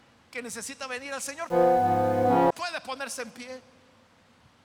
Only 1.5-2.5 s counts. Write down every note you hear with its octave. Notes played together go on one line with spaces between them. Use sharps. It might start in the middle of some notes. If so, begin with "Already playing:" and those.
Already playing: F3 B3
G#2 F3
C#3 F3 C#4